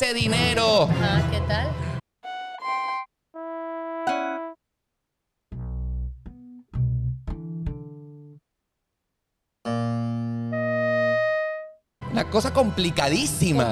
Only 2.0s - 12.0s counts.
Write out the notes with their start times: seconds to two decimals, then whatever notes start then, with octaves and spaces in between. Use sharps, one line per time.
2.24 F#5
2.61 G5 C6
3.36 E4
4.07 C#4 F#5
5.52 B1
6.26 B3
6.73 C2 B2
7.27 D3 E3
7.66 D3
9.65 A#2
10.52 D#5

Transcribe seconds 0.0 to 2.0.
ese dinero. Ah, ¿qué tal?